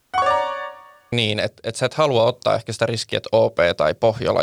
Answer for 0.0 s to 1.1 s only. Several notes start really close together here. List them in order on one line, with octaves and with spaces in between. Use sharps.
F#5 C#6 C#5 D5 A#5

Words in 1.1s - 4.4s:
niin, että, että sä et halua ottaa ehkä sitä riskiä, että OP tai Pohjola